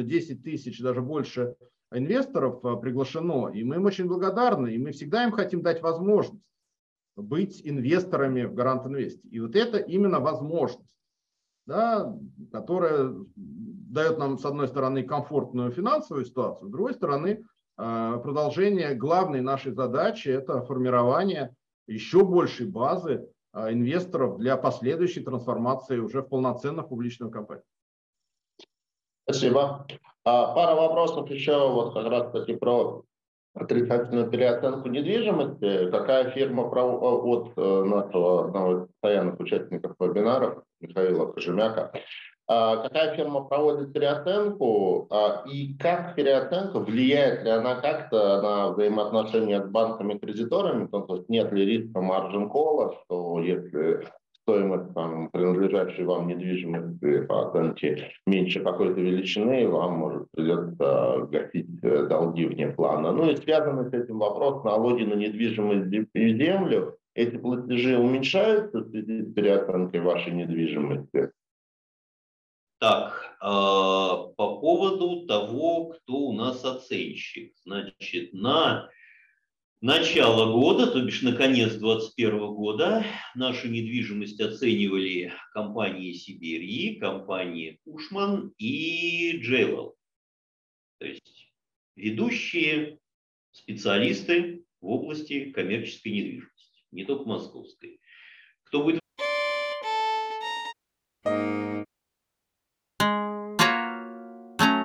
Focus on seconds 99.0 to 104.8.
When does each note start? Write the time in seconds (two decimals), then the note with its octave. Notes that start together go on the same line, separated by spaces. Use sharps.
99.20 D5 C6
99.83 A4
100.42 A#5
101.26 G#2 A#3 D#4 D#5
103.00 G#3
103.59 A#3 F4 F#4 B4 C#5 A#5
104.59 F#3 A3 C#4 A#5